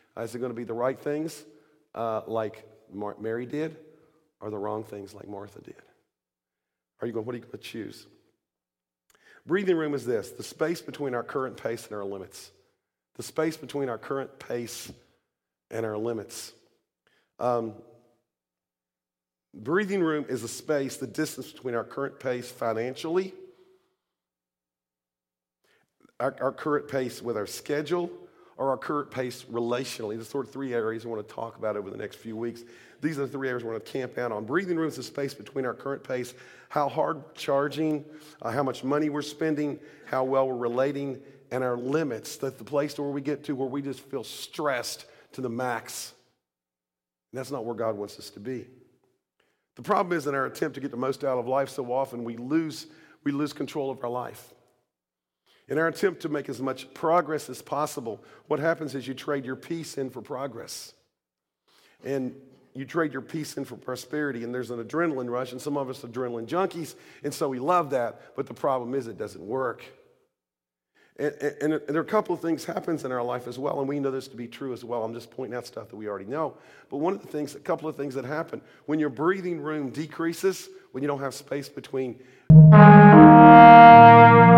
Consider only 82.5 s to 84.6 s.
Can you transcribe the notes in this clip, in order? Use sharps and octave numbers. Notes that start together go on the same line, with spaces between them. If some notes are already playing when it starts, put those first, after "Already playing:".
Already playing: D#3
G3 G#3
A#3 D#4
B3
A#2
F3